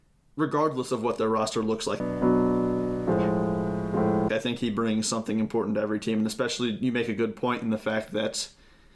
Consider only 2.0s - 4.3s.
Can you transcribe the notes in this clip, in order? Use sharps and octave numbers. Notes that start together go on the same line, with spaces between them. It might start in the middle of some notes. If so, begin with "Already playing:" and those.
Already playing: B2 F#3 B3 D4
B2 F#3 B3 D4
A2 F3 G#3
A2 F3 G#3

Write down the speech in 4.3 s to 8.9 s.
I think he brings something important to every team, and especially you make a good point in the fact that